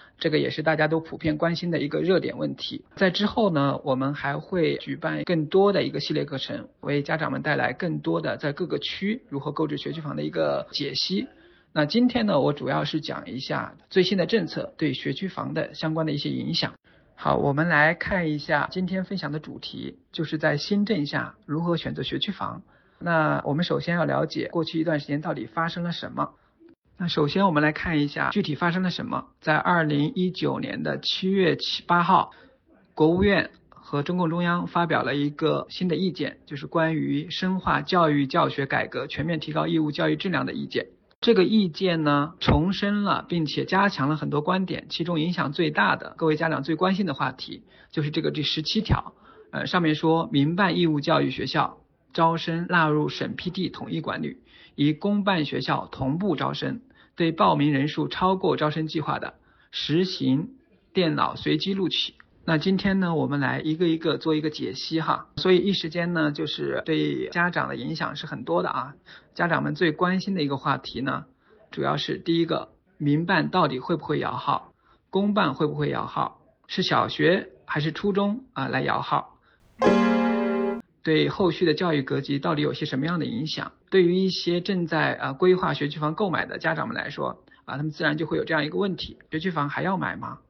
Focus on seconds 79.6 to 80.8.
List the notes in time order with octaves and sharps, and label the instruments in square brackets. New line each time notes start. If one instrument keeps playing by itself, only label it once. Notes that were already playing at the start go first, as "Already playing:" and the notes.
[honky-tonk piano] G3 G#4 C5 [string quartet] A#3